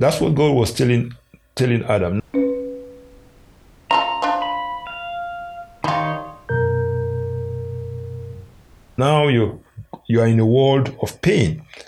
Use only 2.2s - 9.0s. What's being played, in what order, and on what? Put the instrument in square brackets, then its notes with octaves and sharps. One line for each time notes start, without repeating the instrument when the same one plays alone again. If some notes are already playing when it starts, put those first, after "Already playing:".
[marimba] C#4 B4
[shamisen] C#4 F4 A4 [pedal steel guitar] A#5
[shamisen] F3 D4
[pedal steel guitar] B5
F5
[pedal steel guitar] D#3 D#4 C#5 [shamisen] G3 F4
[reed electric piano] F#2 B2 A#4 G6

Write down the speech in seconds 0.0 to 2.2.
That's what God was telling telling Adam.